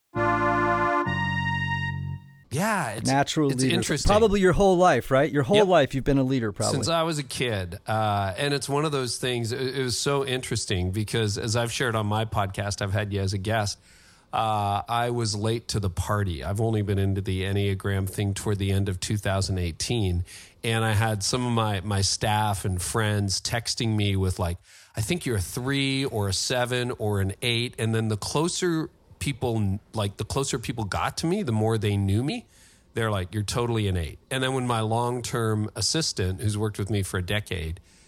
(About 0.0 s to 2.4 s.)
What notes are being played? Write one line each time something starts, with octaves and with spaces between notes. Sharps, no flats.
A1 D4 F4
F#1 A#5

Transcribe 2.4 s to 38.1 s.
Yeah, it's, natural it's leaders. interesting. Probably your whole life, right? Your whole Yep. life you've been a leader, probably. Since I was a kid. Uh, and it's one of those things, it, it was so interesting because as I've shared on my podcast, I've had you as a guest. Uh, I was late to the party. I've only been into the Enneagram thing toward the end of 2018. And I had some of my, my staff and friends texting me with, like, I think you're a three or a seven or an eight. And then the closer people, like, the closer people got to me, the more they knew me they're like, you're totally an eight. And then when my long term assistant, who's worked with me for a decade,